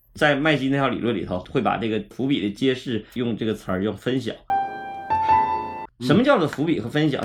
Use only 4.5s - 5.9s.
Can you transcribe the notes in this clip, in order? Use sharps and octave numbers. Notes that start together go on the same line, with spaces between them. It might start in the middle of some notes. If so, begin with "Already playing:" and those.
Already playing: G5
A5
A5
B5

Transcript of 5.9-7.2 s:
什么叫做伏笔和分享？